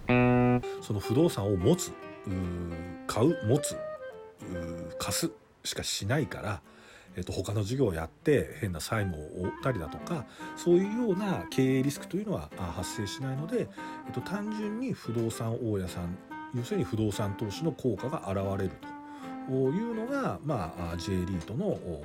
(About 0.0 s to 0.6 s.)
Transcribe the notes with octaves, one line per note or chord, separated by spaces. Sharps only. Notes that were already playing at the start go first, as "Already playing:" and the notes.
B2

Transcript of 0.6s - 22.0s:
その不動産を持つ買う持つ貸すしかしないから。えっと、他の事業をやって変な債務を負ったりだとかそういうような経営リスクというのは発生しないので、えっと、単純に不動産大家さん要するに不動産投資の効果が現れる というのが、まあ、J リートの